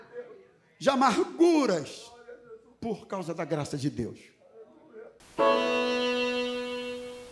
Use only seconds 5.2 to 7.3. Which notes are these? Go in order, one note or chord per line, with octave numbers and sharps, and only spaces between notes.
B3 E4 A4 C#5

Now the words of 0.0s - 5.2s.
de amarguras por causa da graça de Deus.